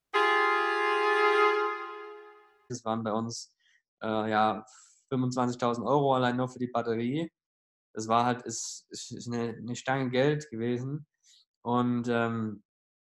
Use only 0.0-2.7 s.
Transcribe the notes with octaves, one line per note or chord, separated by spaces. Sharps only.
F4 G4 G#4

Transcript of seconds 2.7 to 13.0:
Das waren bei uns äh, ja 25.000 Euro allein nur für die Batterie. Das war halt, ist, ist eine, eine Stange Geld gewesen. Und ähm,